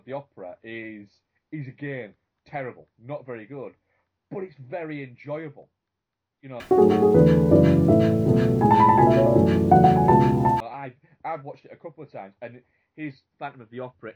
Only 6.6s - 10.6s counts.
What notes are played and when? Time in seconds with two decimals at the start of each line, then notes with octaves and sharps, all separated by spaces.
6.71 F#4
6.77 G#2 F#3 A3 G#4
6.91 F#4
7.02 G#4
7.14 E2 D3 A3 B4
7.51 F#2 C#3 E3 G#3 D5
7.88 A2 E3 A3 E5
8.25 C#2 B2 F#3 A3
8.61 A2 G#3 G#5
8.71 A5
8.80 B5
8.89 A5
8.98 C#2 B2 A3 G#5
9.07 E5
9.17 C#5
9.26 D5
9.35 F#2 E3 A3
9.71 E2 C#3 F#3 A3 F#5
9.84 F#5
9.96 G#5
10.08 C#2 B2 G#3 A5
10.45 A5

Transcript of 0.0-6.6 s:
of the Opera is is again terrible, not very good, but it's very enjoyable. You know,